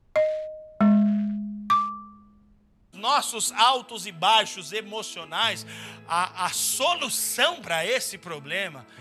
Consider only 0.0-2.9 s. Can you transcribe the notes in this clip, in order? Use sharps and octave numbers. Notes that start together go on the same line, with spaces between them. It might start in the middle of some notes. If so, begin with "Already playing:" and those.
D#5
G#3
D6